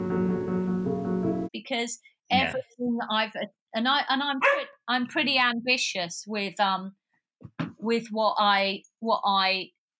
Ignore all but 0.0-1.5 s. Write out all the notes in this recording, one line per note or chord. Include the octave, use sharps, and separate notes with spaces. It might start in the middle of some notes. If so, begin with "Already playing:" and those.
Already playing: F#2 F#3
F#3
F#3
F#3
F#3
C#3
F#3
C#3 E4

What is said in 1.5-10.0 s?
because everything yeah. that I've and I and I'm pretty, I'm pretty ambitious with um with what I what I